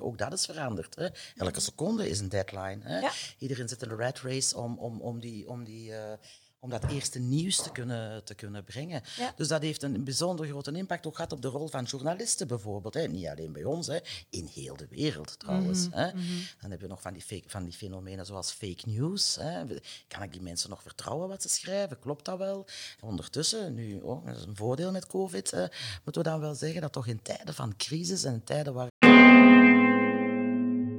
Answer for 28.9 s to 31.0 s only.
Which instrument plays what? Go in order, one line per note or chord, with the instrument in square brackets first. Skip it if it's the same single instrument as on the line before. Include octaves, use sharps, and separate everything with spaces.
[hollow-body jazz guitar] A2 G#3 B3 [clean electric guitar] C4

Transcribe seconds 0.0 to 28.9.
Ook dat is veranderd. Hè. Elke seconde is een deadline. Hè. Ja. Iedereen zit in de rat race om, om, om die... Om die om dat eerste nieuws te kunnen, te kunnen brengen. Ja. Dus dat heeft een bijzonder grote impact ook gehad op de rol van journalisten bijvoorbeeld. Hè. Niet alleen bij ons, hè. in heel de wereld trouwens. Mhm, hè. Dan heb je nog van die, fake, van die fenomenen zoals fake news. Hè. Kan ik die mensen nog vertrouwen wat ze schrijven? Klopt dat wel? En ondertussen, nu, oh, dat is een voordeel met COVID, moeten we dan wel zeggen dat toch in tijden van crisis en in tijden waar